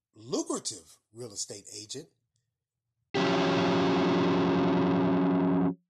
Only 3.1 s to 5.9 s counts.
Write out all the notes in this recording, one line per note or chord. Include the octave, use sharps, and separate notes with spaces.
F3 F#3 C#4 G4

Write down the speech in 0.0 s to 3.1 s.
lucrative real estate agent